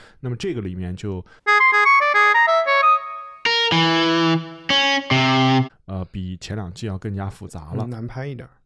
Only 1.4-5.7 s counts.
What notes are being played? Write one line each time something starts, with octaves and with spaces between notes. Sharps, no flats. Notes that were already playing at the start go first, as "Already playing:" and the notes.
G#4
C6
G#4
C#6
D5
G#4
A#5
E5
C#5
D#6
A#4
E3
C#4
C3